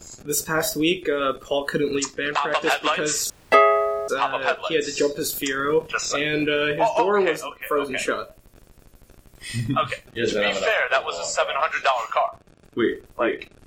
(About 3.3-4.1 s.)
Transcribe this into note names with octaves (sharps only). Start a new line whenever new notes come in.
G#4 C#5 E5